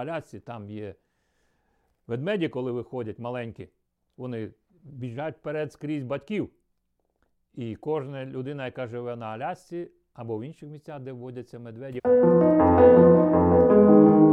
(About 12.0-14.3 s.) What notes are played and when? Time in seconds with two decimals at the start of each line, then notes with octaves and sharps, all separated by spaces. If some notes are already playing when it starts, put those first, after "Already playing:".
12.05 B3
12.23 F3
12.41 D#4
12.59 F2
12.78 B3
12.97 F3
13.14 D#4
13.33 F2
13.52 B3
13.70 G#3
13.88 D#3
14.06 D#3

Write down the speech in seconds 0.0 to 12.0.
Алясці, там є ведмеді, коли виходять маленькі, вони біжать вперед скрізь батьків. І кожна людина, яка живе на Алясці або в інших місцях, де вводяться медведі,